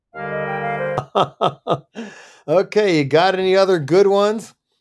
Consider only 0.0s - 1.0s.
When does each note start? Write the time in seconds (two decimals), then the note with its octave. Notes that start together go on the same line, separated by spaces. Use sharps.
0.15 D#2 D3 G3 A#3 F5
0.31 D#5
0.47 G5
0.62 F5
0.78 C5